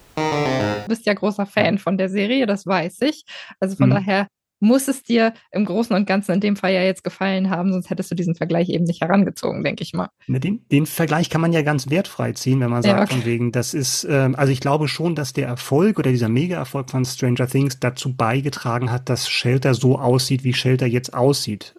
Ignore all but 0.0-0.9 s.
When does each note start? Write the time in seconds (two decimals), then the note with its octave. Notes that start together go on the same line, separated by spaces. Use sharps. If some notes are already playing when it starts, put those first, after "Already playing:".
0.17 D#3
0.32 D3
0.45 C3
0.60 G#2